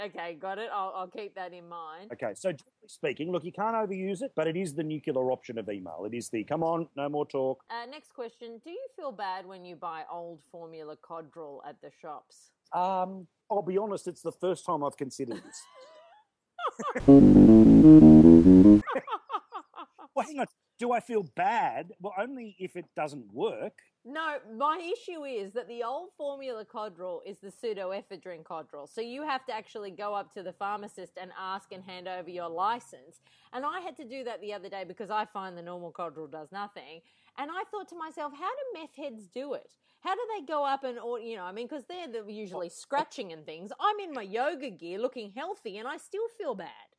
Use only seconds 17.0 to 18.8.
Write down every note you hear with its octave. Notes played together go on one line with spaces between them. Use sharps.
C#3
G1
G1
A2
A1
D#3
D#2
E2
F#2
G#2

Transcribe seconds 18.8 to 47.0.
well, hang on. Do I feel bad? Well, only if it doesn't work. No, my issue is that the old formula Codral is the pseudoephedrine Codral. So you have to actually go up to the pharmacist and ask and hand over your license. And I had to do that the other day because I find the normal Codral does nothing. And I thought to myself, how do meth heads do it? How do they go up and, or, you know, I mean, because they're the, usually scratching and things. I'm in my yoga gear looking healthy and I still feel bad.